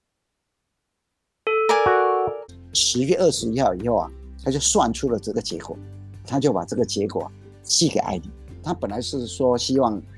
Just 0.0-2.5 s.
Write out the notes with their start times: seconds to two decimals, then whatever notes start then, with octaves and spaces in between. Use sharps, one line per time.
1.47 A4
1.69 A#4 D5 G#5
1.86 F#4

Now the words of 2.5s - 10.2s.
十月二十一号以后啊，他就算出了这个结果，他就把这个结果寄给艾利。他本来是说希望